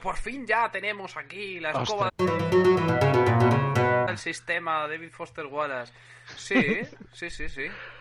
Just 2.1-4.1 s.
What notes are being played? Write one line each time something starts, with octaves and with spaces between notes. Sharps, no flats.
F#3
E3
E3
F#3
F#3
E3
B2
C#3
B2
A#2
B2
C#3
B2